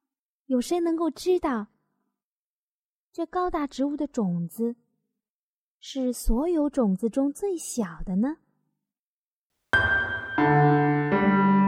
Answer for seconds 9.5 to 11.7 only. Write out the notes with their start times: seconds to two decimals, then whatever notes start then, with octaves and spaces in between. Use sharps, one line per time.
9.73 G6
10.38 D3
11.12 G3